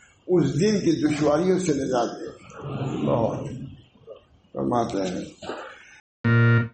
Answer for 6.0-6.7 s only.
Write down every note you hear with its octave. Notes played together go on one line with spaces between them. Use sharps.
A#2